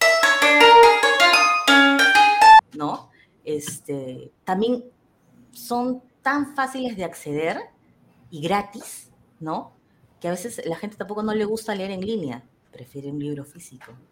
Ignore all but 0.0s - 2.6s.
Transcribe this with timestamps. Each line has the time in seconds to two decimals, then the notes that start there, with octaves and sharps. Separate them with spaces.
0.01 E5
0.23 C#5
0.42 D4
0.60 A#4
0.83 G#4
1.03 C#5
1.20 F4
1.33 D#6
1.68 C#4
1.99 G5
2.15 G#4
2.42 A5